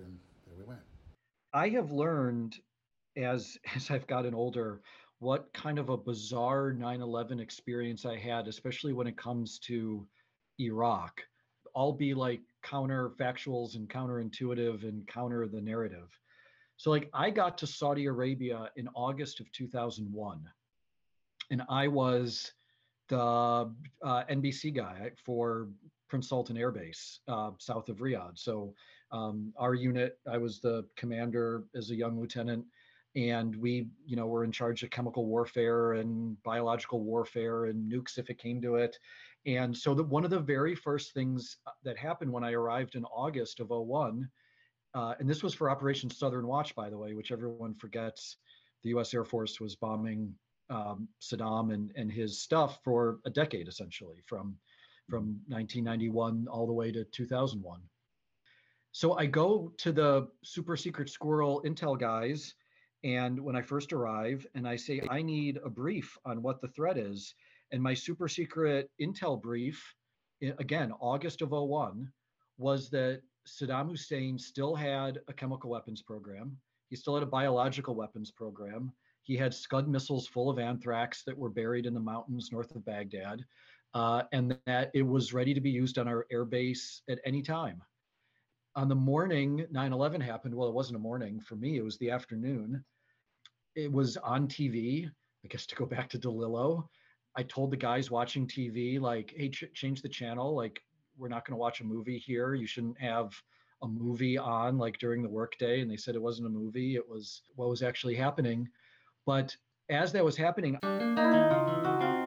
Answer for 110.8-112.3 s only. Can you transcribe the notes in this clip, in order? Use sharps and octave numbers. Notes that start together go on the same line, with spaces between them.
G3 D4
A#3
A#3 D#4
E4
D#3 D#4
C#3 F4
E3
C#3 F#4
C4 F4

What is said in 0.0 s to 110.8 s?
and there we went. I have learned as as I've gotten older what kind of a bizarre 9/11 experience I had, especially when it comes to Iraq. I'll be like counterfactuals and counterintuitive and counter the narrative. So like I got to Saudi Arabia in August of 2001 and I was the uh, NBC guy for Prince Sultan Air Base uh, south of Riyadh. So um, our unit, I was the commander as a young lieutenant, and we, you know, were in charge of chemical warfare and biological warfare and nukes if it came to it. And so that one of the very first things uh, that happened when I arrived in August of 01, uh, and this was for Operation Southern Watch, by the way, which everyone forgets. The U.S. Air Force was bombing um, Saddam and, and his stuff for a decade, essentially, from from 1991 all the way to 2001. So I go to the super secret squirrel intel guys, and when I first arrive, and I say I need a brief on what the threat is, and my super secret intel brief, again August of 01, was that Saddam Hussein still had a chemical weapons program. He still had a biological weapons program. He had Scud missiles full of anthrax that were buried in the mountains north of Baghdad, uh, and that it was ready to be used on our air base at any time. On the morning 9 11 happened, well, it wasn't a morning for me, it was the afternoon. It was on TV, I guess to go back to DeLillo. I told the guys watching TV, like, hey, ch- change the channel. Like, we're not going to watch a movie here. You shouldn't have a movie on like during the workday. And they said it wasn't a movie, it was what was actually happening. But as that was happening,